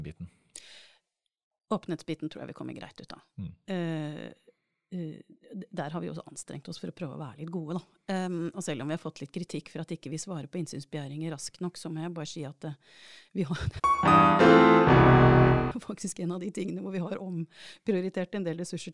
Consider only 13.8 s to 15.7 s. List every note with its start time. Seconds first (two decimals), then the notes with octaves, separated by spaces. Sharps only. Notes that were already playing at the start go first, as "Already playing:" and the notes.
13.84 C#6
14.03 E2 G2 D#6
14.39 E3 A3 C4 F4
14.86 E1 C2 B2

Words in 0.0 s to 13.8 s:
biten? Åpenhetsbiten tror jeg vi kommer greit ut av. Mm. Uh, der har vi også anstrengt oss for å prøve å være litt gode, da. Um, og selv om vi har fått litt kritikk for at ikke vi svarer på innsynsbegjæringer raskt nok, så må jeg bare si at uh, vi har,